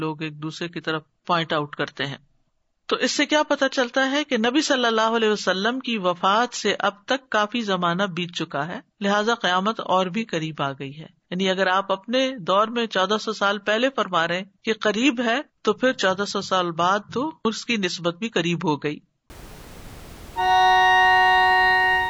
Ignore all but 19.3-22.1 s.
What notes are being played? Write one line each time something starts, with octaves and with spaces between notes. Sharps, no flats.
F#4 A#5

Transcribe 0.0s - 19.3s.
لوگ ایک دوسرے کی طرف پوائنٹ آؤٹ کرتے ہیں۔ تو اس سے کیا پتا چلتا ہے کہ نبی صلی اللہ علیہ وسلم کی وفات سے اب تک کافی زمانہ بیت چکا ہے، لہٰذا قیامت اور بھی قریب آ گئی ہے۔ یعنی اگر آپ اپنے دور میں چودہ سو سال پہلے فرما رہے کہ قریب ہے، تو پھر چودہ سو سال بعد تو اس کی نسبت بھی قریب ہو گئی۔